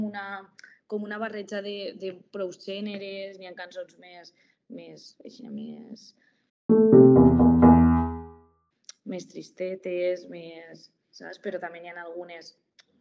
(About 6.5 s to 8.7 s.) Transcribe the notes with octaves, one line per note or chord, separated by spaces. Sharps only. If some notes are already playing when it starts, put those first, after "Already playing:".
A3
C3
E2
E2
E2